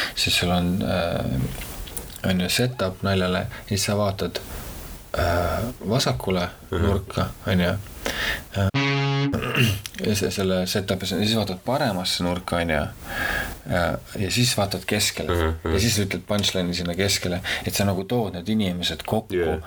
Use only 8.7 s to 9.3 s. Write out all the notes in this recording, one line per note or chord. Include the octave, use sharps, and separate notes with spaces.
C#3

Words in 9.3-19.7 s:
Selle set-up'is ja siis vaatad paremasse nurka, on ju. ja siis vaatad keskele mm -hmm. ja siis ütled punchline'i sinna keskele, et sa nagu tood need inimesed kokku yeah.